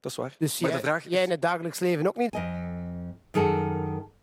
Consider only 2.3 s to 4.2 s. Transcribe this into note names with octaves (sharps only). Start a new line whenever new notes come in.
F2 D#5 G#5
F#2 D#3 G#4 A4 F#5